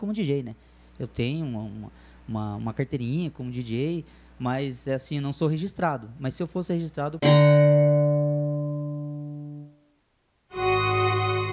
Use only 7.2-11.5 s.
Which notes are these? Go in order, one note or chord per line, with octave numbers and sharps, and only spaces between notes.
D3 F#5 G5 A#5
G#1 F#4 F#5 C6 D#6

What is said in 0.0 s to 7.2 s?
como DJ, né? Eu tenho uma, uma, uma, carteirinha como DJ, mas, é assim, não sou registrado. Mas se eu fosse registrado, eu